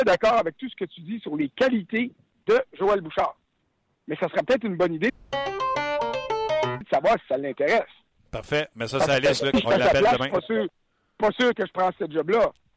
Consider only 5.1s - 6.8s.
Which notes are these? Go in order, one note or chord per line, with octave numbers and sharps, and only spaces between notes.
C#4
G4
C5
D4
A#3
C5
A4
D#4
B2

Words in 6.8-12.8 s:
de savoir si ça l'intéresse. Parfait. Mais ça, ça laisse, là, on l'appelle demain. Pas sûr, pas sûr que je prends ce job-là.